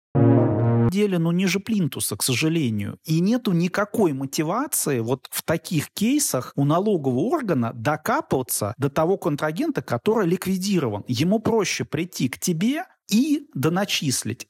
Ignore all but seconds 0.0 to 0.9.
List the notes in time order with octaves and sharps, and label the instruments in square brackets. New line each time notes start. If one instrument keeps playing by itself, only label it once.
[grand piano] A#2 [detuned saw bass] C#3
[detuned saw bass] C3 [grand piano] D#4
[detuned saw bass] G#2
[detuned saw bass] A#2 [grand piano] A#3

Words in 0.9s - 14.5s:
деле, ну, ниже плинтуса, к сожалению. И нету никакой мотивации вот в таких кейсах у налогового органа докапываться до того контрагента, который ликвидирован. Ему проще прийти к тебе, и доначислить.